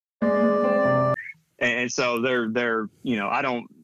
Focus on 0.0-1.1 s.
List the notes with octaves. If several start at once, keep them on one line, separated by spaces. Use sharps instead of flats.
G#3 D5
G#3
C4
C3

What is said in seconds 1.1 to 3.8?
And, so they're they're you know I don't